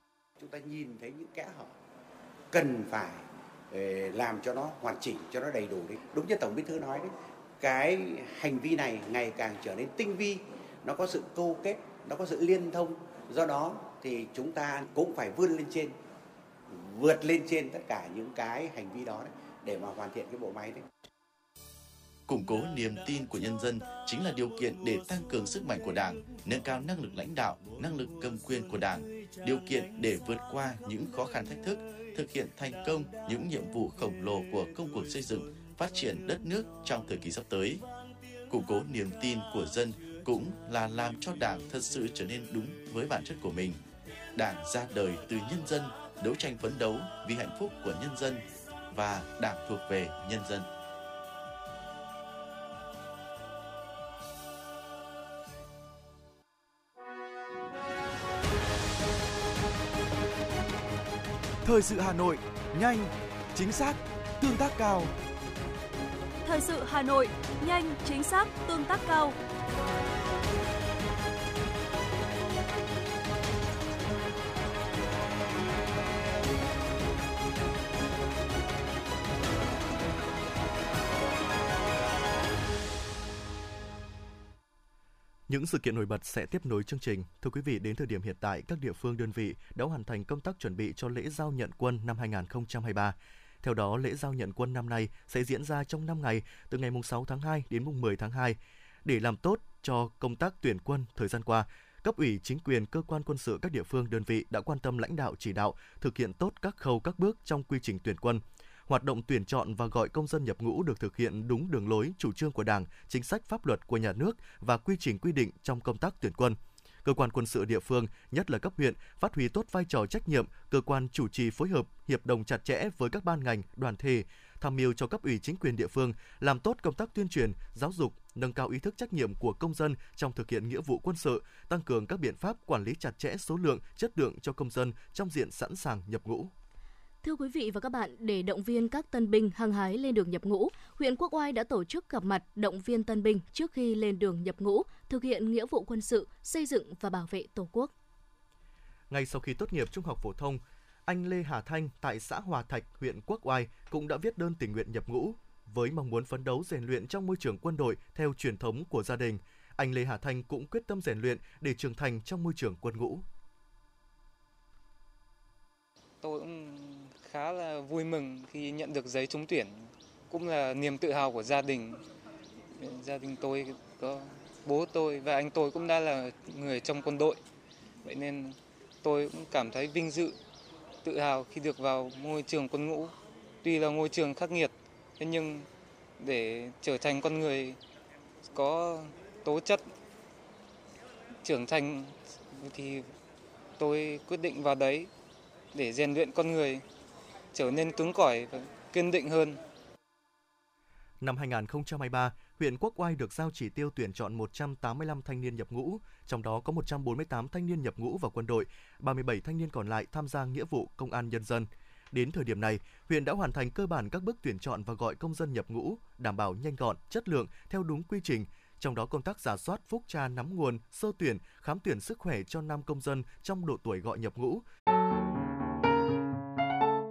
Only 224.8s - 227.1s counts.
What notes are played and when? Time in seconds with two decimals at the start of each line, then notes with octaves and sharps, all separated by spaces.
224.87 F#3 A4 A5
225.10 D#2
225.35 C#3
225.60 D#2
225.84 C#3 A#4 A#5
226.08 C#3
226.32 C#3
226.56 C#3 F5
226.70 F#5
226.81 A3 A4 A5